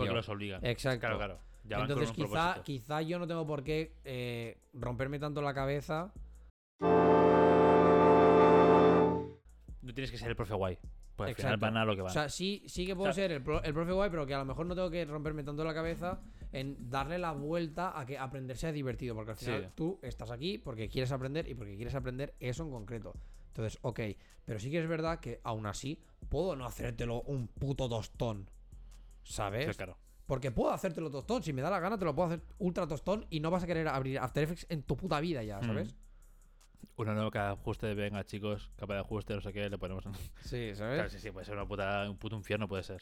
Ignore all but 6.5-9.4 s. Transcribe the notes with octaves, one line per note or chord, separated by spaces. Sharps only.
F2 B2 F3 D4 G4 A4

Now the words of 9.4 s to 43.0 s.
No tienes que ser el profe guay. Pues al final van a lo que van. O sea, sí, sí que puedo O sea- ser el, pro- el profe guay, pero que a lo mejor no tengo que romperme tanto la cabeza en darle la vuelta a que aprender sea divertido. Porque al final Sí. tú estás aquí porque quieres aprender y porque quieres aprender eso en concreto. Entonces, ok. Pero sí que es verdad que aún así puedo no hacértelo un puto tostón. ¿Sabes? Sí, claro. Porque puedo hacértelo tostón. Si me da la gana, te lo puedo hacer ultra tostón y no vas a querer abrir After Effects en tu puta vida ya, ¿sabes? Uno nuevo cada ajuste, venga chicos, capa de ajuste, no sé qué, le ponemos en... Sí, ¿sabes? Claro, sí, sí, puede ser una puta, un puto infierno, puede ser.